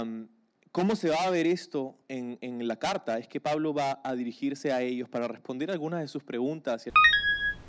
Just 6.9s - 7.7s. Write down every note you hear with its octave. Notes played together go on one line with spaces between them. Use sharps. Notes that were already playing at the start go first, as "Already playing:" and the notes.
D#6
A#6
G#6